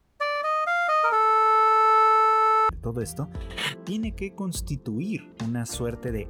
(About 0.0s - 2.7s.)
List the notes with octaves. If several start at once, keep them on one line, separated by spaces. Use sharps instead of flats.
D5
D#5
F5
D#5
A#4
A4